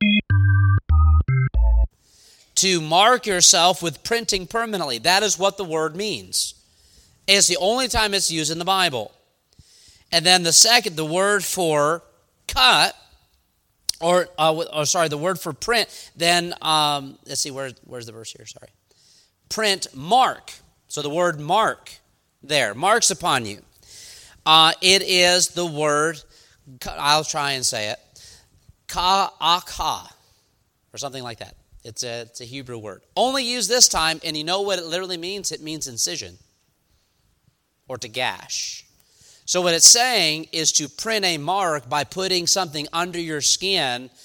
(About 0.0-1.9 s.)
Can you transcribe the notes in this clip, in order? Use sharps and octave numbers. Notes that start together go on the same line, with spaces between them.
G#3
G2
D#2
C3
A1